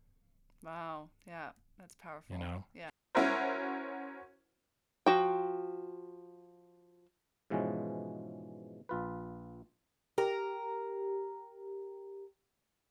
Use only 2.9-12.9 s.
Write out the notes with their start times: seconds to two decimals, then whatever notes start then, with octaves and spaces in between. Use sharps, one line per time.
3.15 C#4 E4 F#4 A#4 C5
5.06 F3 F#4 G5
7.50 G#2 B2 E3 F3 G#3 C#4
8.89 A#1 F4 B4
10.18 G4 A#4